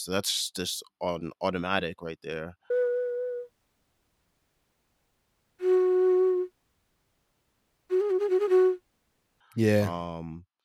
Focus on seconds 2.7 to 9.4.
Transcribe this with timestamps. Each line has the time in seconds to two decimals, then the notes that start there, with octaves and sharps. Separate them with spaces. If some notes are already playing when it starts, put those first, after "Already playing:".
Already playing: B4
5.61 F#4
7.90 F#4
8.00 G#4
8.10 F#4
8.20 G#4
8.30 F#4
8.40 G#4
8.49 F#4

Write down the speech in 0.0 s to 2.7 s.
So that's just on automatic right there.